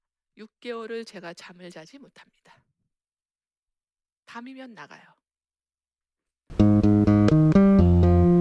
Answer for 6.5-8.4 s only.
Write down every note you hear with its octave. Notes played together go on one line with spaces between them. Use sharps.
G#2
G#2
G#2
D#3
G3
F2
F3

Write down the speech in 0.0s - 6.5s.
6개월을 제가 잠을 자지 못합니다. 밤이면 나가요.